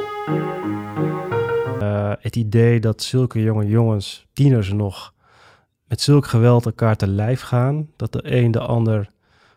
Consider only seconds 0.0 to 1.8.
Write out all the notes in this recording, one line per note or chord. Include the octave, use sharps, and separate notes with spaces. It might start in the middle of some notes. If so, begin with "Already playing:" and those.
Already playing: G#4
D#3 F#3
G#2
D#3 F#3
C2 A#4
A#4
C3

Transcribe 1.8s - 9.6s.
Het idee dat zulke jonge jongens, tieners nog, met zulk geweld elkaar te lijf gaan. Dat de een de ander